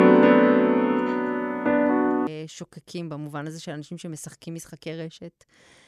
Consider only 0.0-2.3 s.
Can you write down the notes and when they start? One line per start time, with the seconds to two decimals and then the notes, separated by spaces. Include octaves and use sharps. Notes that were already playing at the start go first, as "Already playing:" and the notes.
Already playing: F#3 A3 B3 C4 D4
0.22 B3 D4
1.66 B3 D4
1.89 D4 F#4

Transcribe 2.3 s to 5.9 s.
שוקקים, במובן הזה של אנשים שמשחקים משחקי רשת,